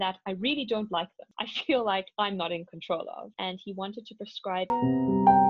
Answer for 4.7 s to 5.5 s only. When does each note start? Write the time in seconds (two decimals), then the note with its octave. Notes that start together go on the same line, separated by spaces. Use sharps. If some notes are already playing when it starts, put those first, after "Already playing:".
Already playing: B3 A#5
4.82 C3
5.08 G3
5.27 G5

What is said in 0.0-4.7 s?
that I really don't like them. I feel like I'm not in control of. And he wanted to prescribe